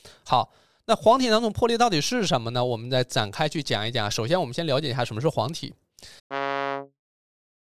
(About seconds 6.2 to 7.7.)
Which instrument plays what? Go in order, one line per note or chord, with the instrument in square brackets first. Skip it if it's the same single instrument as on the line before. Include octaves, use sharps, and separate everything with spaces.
[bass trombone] C#3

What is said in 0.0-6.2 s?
好。那黄体囊肿破裂到底是什么呢？我们再展开去讲一讲。首先，我们先了解一下什么是黄体。